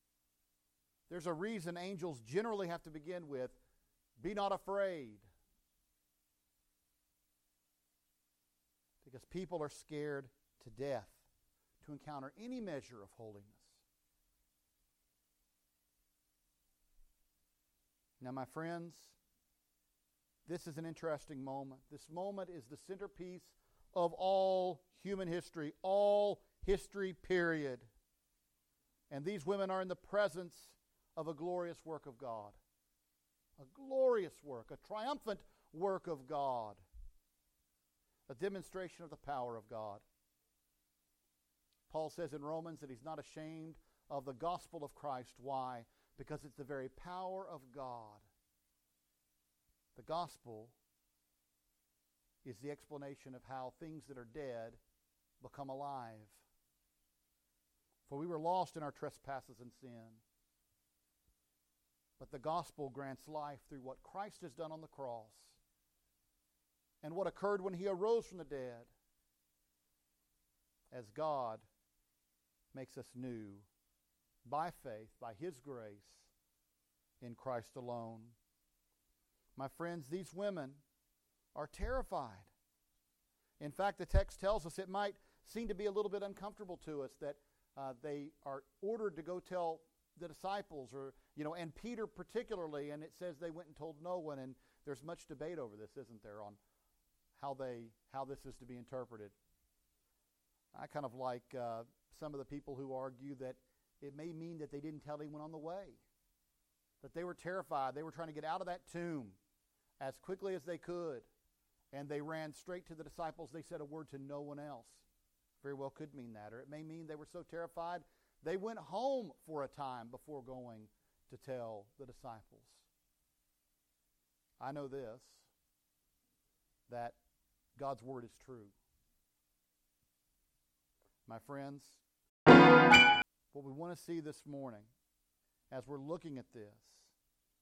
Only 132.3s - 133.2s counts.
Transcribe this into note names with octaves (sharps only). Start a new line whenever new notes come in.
D#3 F3 B3 C#4 F4
G#5 F#6 C#7 D7 F#7